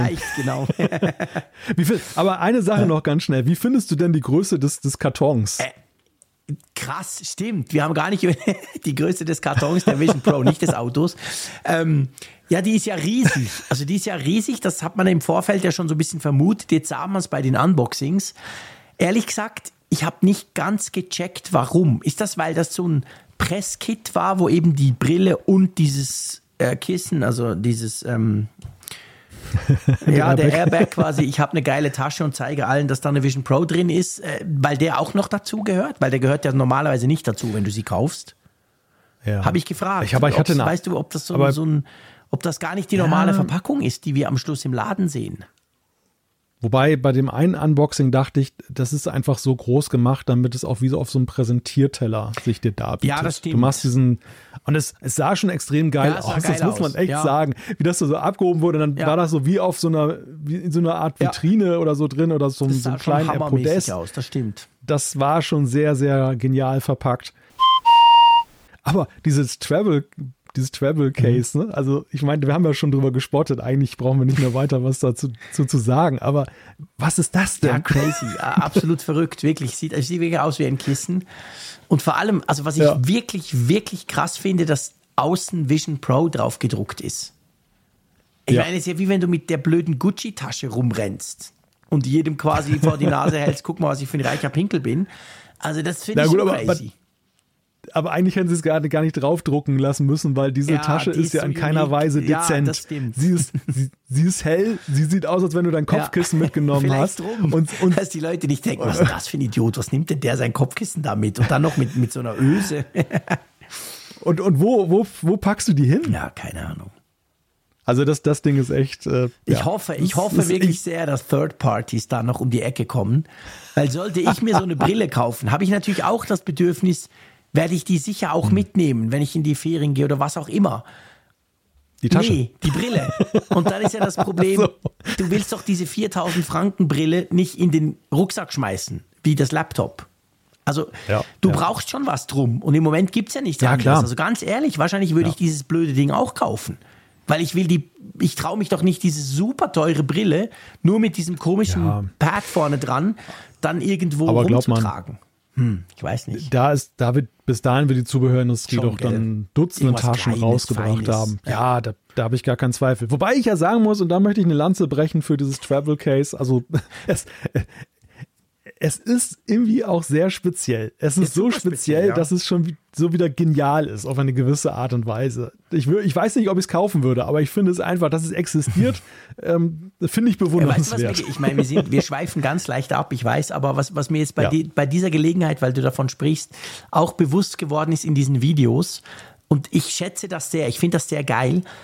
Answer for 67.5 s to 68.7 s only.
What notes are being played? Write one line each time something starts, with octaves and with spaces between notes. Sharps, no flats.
C6
A#5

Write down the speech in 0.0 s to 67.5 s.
Vielleicht, genau. viel, aber eine Sache noch ganz schnell. Wie findest du denn die Größe des, des Kartons? Äh, Krass, stimmt. Wir haben gar nicht die Größe des Kartons der Vision Pro, nicht des Autos. Ähm, ja, die ist ja riesig. Also die ist ja riesig. Das hat man im Vorfeld ja schon so ein bisschen vermutet. Jetzt sah man es bei den Unboxings. Ehrlich gesagt, ich habe nicht ganz gecheckt, warum. Ist das, weil das so ein Presskit war, wo eben die Brille und dieses äh, Kissen, also dieses ähm, ja, der Airbag quasi, ich habe eine geile Tasche und zeige allen, dass da eine Vision Pro drin ist, äh, weil der auch noch dazu gehört, weil der gehört ja normalerweise nicht dazu, wenn du sie kaufst. Ja. Habe ich gefragt. Ich, aber ich hatte eine, weißt du, ob das so, so ein, ob das gar nicht die normale ja. Verpackung ist, die wir am Schluss im Laden sehen? Wobei bei dem einen Unboxing dachte ich, das ist einfach so groß gemacht, damit es auch wie so auf so einem Präsentierteller sich dir darbietet. Ja, das stimmt. Du machst diesen, und es, es sah schon extrem geil ja, aus, geil das muss man echt ja. sagen. Wie das so abgehoben wurde, dann ja. war das so wie auf so einer, wie in so einer Art Vitrine oder so drin oder so, das so einem kleinen Podest. aus, das stimmt. Das war schon sehr, sehr genial verpackt.